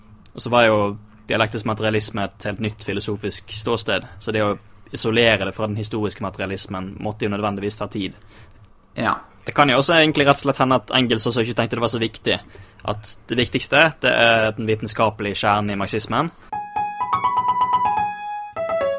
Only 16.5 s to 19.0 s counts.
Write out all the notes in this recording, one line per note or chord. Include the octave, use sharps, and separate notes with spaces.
G#5
G#5
B5
C#6
B5
B5
B5
B5
B5
G#5
G#5
E5
E5
C#5